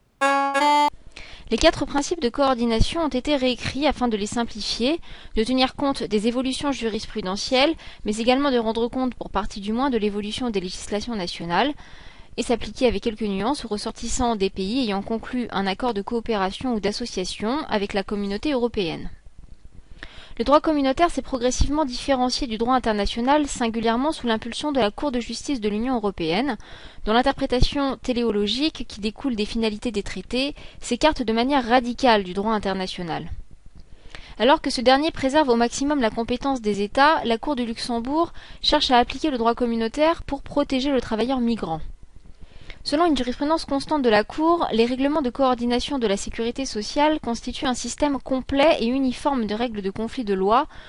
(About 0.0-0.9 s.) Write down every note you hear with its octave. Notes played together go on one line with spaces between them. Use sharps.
C#4
C#4
D4